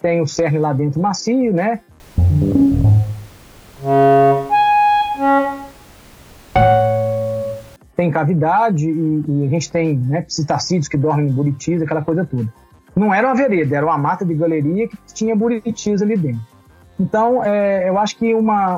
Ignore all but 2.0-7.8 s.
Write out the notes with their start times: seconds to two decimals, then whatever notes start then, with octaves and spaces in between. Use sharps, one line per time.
2.18 F2
2.30 D3
2.42 G2
2.55 C#4
2.71 D#1
2.84 G#2
3.77 C#3
4.52 G#5
5.16 C#4
6.56 A2 C#5 F#5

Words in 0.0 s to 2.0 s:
tem o cerne lá dentro macio, né?